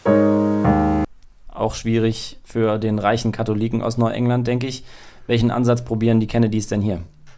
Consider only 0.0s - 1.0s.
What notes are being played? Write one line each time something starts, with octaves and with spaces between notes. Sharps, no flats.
G#2 G#3 D#4 A#4 C#5
D#2 D#3 G#3